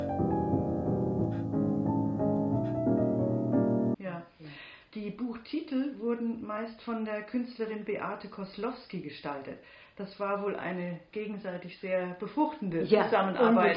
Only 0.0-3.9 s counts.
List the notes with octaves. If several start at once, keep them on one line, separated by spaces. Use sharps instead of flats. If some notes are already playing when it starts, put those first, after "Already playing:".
Already playing: F#1 D5
G5
E2 B2 G3
G#5
F#1
E2 B2 G3
A1
G#2 D#3 G#3 C#4
A1 A5
G#2 D#3 G#3 C#4 D#5
B1 E5
E5
A#2 G3 A#3 C#4
D#5
B1 C#5
A#2 G3 A#3 C#4 D5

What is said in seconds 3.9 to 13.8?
Ja, ja. Die Buchtitel wurden meist von der Künstlerin Beate Koslowski gestaltet. Das war wohl eine gegenseitig sehr befruchtende Ja, Zusammenarbeit.